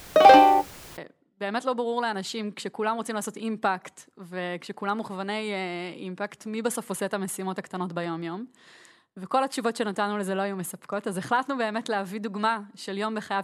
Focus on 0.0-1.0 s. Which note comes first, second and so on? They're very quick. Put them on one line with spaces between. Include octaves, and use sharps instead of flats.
D#5 F#4 G4 C5 D4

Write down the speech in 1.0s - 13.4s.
שבאמת לא ברור לאנשים, כשכולם רוצים לעשות אימפקט, וכשכולם מוכווני אה, אימפקט, מי בסוף עושה את המשימות הקטנות ביום-יום. וכל התשובות שנתנו לזה לא היו מספקות, אז החלטנו באמת להביא דוגמה של יום בחייו